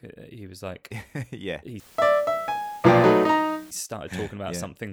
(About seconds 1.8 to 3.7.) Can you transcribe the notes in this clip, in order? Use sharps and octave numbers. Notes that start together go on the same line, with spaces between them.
D5 E5
E5
G#5
B1 A#2 F3 D5 G5
F#3 A3 D#4 B4
D#4 A#5